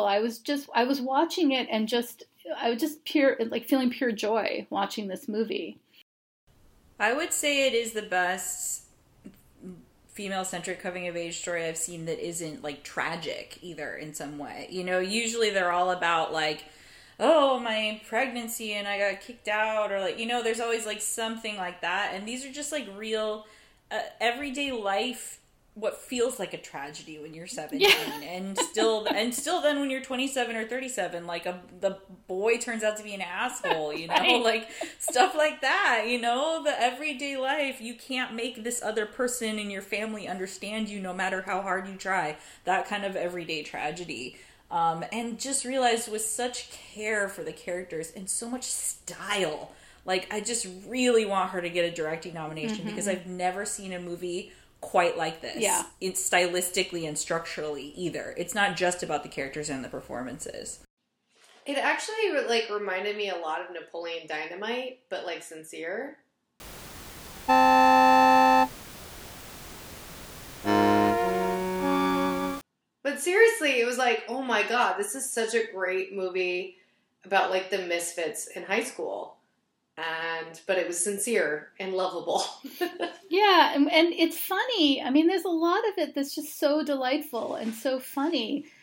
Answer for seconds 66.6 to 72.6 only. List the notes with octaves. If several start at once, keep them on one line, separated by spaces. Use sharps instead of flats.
C4 A5
G#2 F4 A#4
F#3
C#4 D6